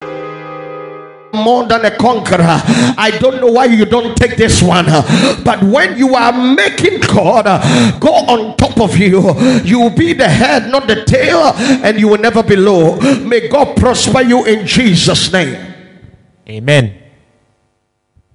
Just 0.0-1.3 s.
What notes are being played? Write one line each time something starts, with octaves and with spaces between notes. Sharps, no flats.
D#3 G4 G#4 B4 C5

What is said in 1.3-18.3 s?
more than a conqueror. I don't know why you don't take this one, but when you are making God go on top of you, you will be the head, not the tail, and you will never be low. May God prosper you in Jesus' name. Amen.